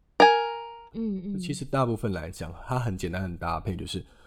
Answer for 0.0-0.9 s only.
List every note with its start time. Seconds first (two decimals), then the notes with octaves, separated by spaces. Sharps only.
0.20 A#4 G#5